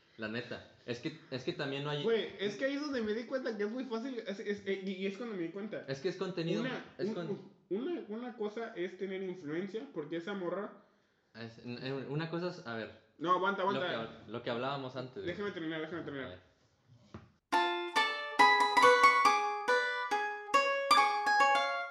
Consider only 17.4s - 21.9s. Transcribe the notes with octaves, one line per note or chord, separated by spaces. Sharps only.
F4 A5
A4 D5 A5
G#4 B5
B5
B5
B4 D5 C#6
C#6
G#4 D6
B4 D5
G#4
C#5
D6
G#4 C#6
G#5
C#5
F5